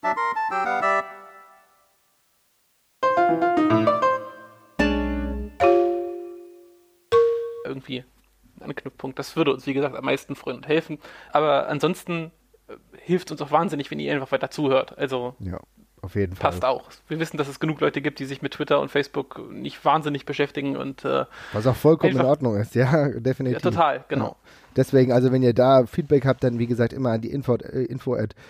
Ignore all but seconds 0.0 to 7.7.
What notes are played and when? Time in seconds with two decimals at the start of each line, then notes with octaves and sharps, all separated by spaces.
0.04 F#3 D4 E5 A5
0.17 A#4 C6
0.36 A5
0.51 F#3 G4 G5 E6
0.65 G3 B3 F5 F#5
0.82 G3 D5 E5 E6
3.03 C5
3.17 F4
3.29 E3
3.41 F4
3.57 D#4
3.70 A2
3.87 D5
4.02 C5
4.79 B1 G#3 C#4 D4 D5 A5
5.60 F4 G4 C#5 F5
7.12 A#4 C#6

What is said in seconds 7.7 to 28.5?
irgendwie Anknüpfpunkt. Das würde uns, wie gesagt, am meisten freuen und helfen. Aber ansonsten äh, hilft uns auch wahnsinnig, wenn ihr einfach weiter zuhört. Also ja. Auf jeden Fall. Passt auch. Wir wissen, dass es genug Leute gibt, die sich mit Twitter und Facebook nicht wahnsinnig beschäftigen und äh, was auch vollkommen in Ordnung ist, ja, definitiv. Ja, total, genau. Ja. Deswegen, also wenn ihr da Feedback habt, dann wie gesagt immer an die info, äh, info at